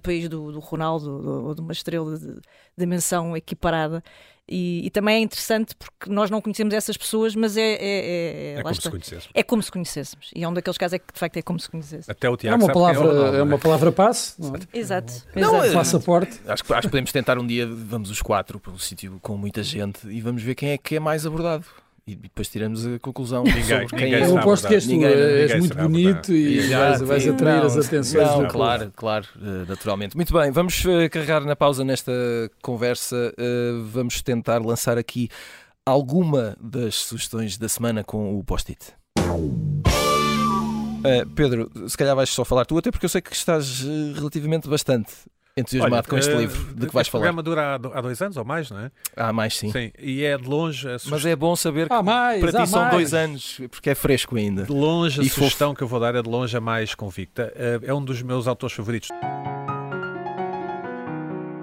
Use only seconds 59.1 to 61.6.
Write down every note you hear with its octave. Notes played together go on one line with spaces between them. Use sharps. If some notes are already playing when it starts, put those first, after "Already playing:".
Already playing: F4 G#5
C#3 F#5
C#3 F#5
C#3 D#6
F#3 F6
F6
F4
G#5
F#3 F#5
G#5
F4
G#5
B3
D#3
F#3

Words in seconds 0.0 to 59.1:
país do, do Ronaldo ou de uma estrela de dimensão equiparada e, e, também é interessante porque nós não conhecemos essas pessoas, mas é. É, é, é como está. se conhecêssemos. É como se conhecêssemos. E é um daqueles casos é que de facto é como se conhecêssemos. Até o Tiago é uma palavra, é, é, uma palavra passe. Não é? Exato. Não, Exato. passaporte. Acho que, acho que podemos tentar um dia, vamos os quatro para um sítio com muita gente e vamos ver quem é que é mais abordado e depois tiramos a conclusão ninguém, sobre quem é. Eu aposto que és, ninguém, és muito bonito e vais, vais atrair não, as atenções não, Claro, claro, eh, naturalmente. Muito bem, vamos uh, carregar na pausa nesta conversa. Uh, vamos tentar lançar aqui alguma das sugestões da semana com o post-it. Uh, Pedro, se calhar vais só falar tu, até porque eu sei que estás relativamente bastante entusiasmado Olha, com este uh, livro de que vais falar. O programa dura há dois anos ou mais, não é? Há mais, sim. Sim, e é de longe a sugestão... Mas é bom saber que mais, para ti são mais. dois anos, porque é fresco ainda. De longe, a e sugestão fofo. que eu vou dar é de longe a mais convicta. Eh, é um dos meus autores favoritos